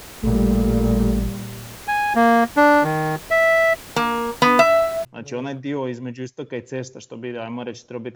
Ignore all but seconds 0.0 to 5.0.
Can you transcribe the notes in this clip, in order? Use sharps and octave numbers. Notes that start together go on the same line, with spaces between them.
A1 A#2 G3 A3
G#5
A#3
D4
D#3
E5
A#3
B3
E5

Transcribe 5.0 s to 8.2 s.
Znači da, onaj da, dio između istoka i cesta što bi, ajmo reći, treba biti